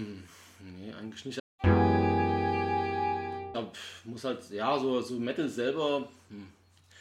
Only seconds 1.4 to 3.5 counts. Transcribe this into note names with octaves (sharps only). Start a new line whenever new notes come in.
F#2 E3 G#3 B3 G4 G#5